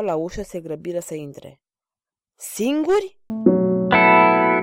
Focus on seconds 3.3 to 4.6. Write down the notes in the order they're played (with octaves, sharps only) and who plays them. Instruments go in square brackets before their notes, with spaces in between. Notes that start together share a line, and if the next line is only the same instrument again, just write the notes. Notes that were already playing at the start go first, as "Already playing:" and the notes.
Already playing: [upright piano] A3
F#3
[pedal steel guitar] B3 E4 A4